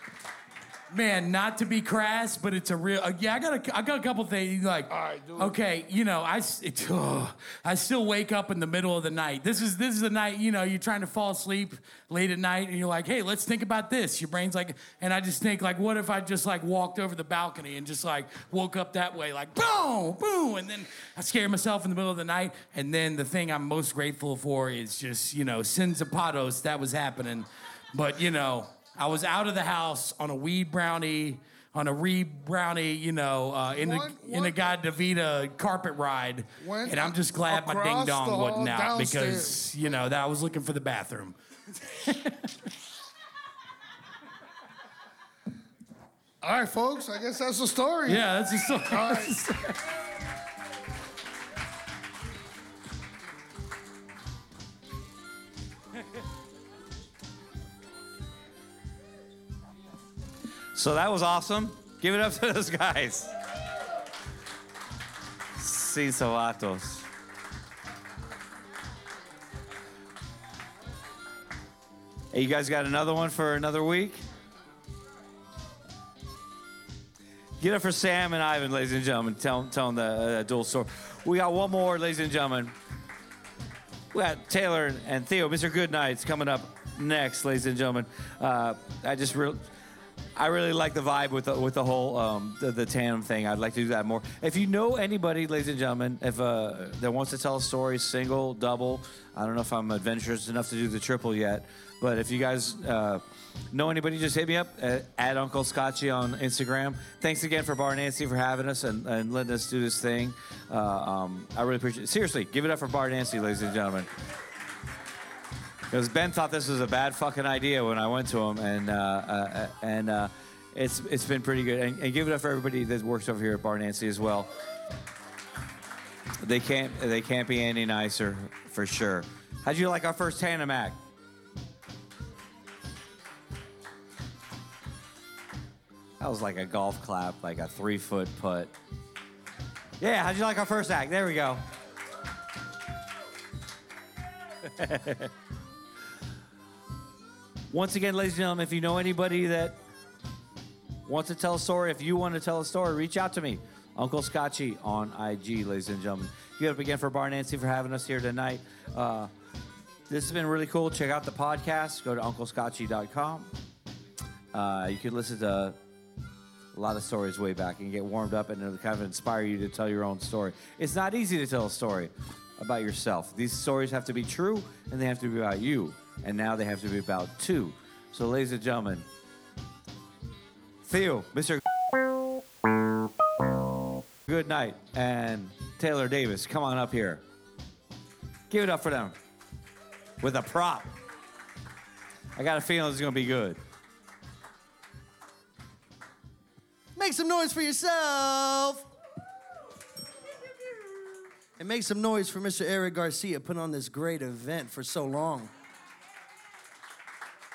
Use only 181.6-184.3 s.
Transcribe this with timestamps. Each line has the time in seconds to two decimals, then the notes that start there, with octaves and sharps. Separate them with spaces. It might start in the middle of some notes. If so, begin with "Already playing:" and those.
181.66 F#5
181.93 C4
182.64 A2
183.19 D#5
183.40 C2